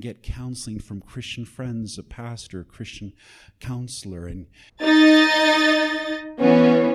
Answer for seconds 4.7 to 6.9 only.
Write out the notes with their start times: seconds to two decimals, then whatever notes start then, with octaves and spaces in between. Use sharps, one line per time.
4.83 D#4 D#5 A6
6.41 E3 B3 C#4